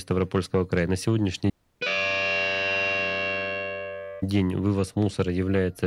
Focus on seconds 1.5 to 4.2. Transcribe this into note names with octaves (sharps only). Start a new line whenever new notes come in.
B4 D5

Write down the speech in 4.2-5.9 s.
день вывоз мусора является